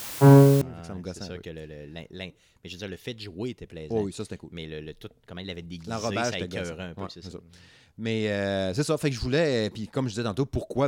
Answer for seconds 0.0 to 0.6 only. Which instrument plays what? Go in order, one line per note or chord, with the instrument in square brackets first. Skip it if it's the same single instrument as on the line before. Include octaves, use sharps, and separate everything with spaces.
[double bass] C#3